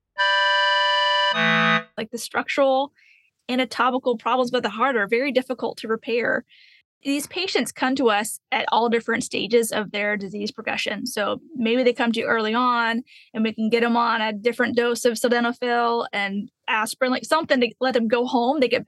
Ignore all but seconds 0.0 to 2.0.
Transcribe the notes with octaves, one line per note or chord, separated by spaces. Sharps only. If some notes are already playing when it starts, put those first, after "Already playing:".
D5 B5 G6
E3 A3 D#6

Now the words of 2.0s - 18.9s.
Like the structural anatomical problems with the heart are very difficult to repair these patients come to us at all different stages of their disease progression. So maybe they come to you early on and we can get them on a different dose of sildenafil and aspirin, like something to let them go home, they get